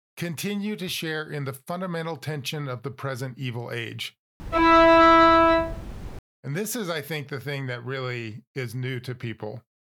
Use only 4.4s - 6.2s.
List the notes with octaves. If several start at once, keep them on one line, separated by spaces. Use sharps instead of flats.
E4 E5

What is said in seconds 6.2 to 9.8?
And this is, I think, the thing that really is new to people.